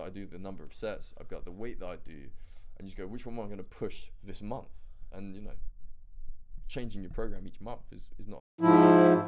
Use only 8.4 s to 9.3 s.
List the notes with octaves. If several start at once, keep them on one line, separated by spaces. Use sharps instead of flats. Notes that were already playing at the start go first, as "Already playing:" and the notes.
G#2 F3 E4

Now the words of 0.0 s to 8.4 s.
that I do, the number of sets, I've got the weight that I do, and you just go, which one am I going to push this month? And you know, changing your program each month is, is not